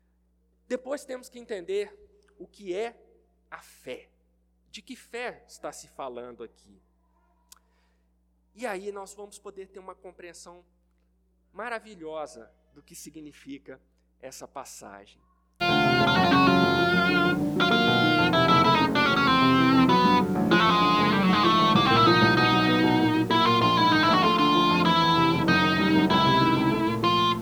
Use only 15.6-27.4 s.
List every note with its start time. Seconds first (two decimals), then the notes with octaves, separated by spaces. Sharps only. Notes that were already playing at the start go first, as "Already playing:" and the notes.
Already playing: E1 F4
15.69 D2
15.84 C3
16.00 E1
16.07 F4
16.16 F#2 F#4
16.24 F4
16.31 C#3 F#4
16.47 F#3 F4
16.62 F#2
16.77 F3
16.93 F#2
17.09 D3
17.25 G#1
17.41 D4
17.56 F#3 F4
17.71 A#3 F4
17.87 B2
18.03 D#3
18.18 F2
18.33 C3 E4
18.48 F#1 E4
18.64 A3 E4
18.75 D#4
18.80 C#3
18.95 F#3 D4
19.06 C#4
19.11 E2
19.17 C#4
19.26 F2 C4
19.41 C3
19.58 E3
19.72 F2
19.88 F#3 B3
20.04 G2
20.19 D3
20.35 A1
20.51 F3 G#3
20.60 A3
20.66 F#2 G#3
20.82 D3
20.98 F#1
21.12 G3 A3
21.23 F#3
21.29 G#2 G#3
21.43 F3 A3
21.59 G#1
21.75 C2 A#3
21.86 A#2 C4
21.96 E4
22.06 F3 D#4
22.22 C2
22.37 B2 D#4
22.53 F#3
22.68 B3
22.84 B2
23.00 A#2
23.15 F#3
23.30 A#3 E4
23.45 A#2 F4
23.61 A#1 F4
23.77 G#2 E4
23.92 D#3 D#4
24.03 E4
24.09 A#1 F#4
24.23 A3 F4
24.38 D3 F4
24.55 F3
24.71 F2
24.85 E3 E4
25.02 E2
25.16 C3
25.32 F#1
25.47 F#2 D#4
25.63 D#3
25.79 G3
25.95 F#2
26.10 C#2 E4
26.26 C3
26.41 D#3
26.56 C#2
26.72 A3
26.87 A#2
27.03 F3 F4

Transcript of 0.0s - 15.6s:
Depois temos que entender o que é a fé. De que fé está se falando aqui? E aí nós vamos poder ter uma compreensão maravilhosa do que significa essa passagem.